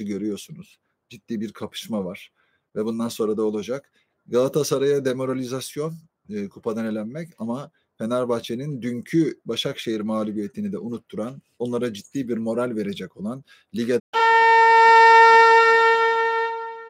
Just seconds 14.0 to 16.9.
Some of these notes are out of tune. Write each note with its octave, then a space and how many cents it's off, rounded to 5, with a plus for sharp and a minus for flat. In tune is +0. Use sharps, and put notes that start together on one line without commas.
A#4 -40